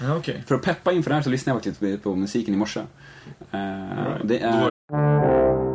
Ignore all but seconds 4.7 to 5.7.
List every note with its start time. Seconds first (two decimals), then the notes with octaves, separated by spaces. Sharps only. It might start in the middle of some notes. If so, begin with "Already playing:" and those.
4.92 D2 D3
5.20 C2 C3